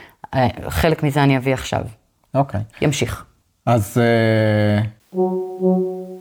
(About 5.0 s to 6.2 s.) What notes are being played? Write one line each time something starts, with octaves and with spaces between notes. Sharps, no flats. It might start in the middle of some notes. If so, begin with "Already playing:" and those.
F#3
F#3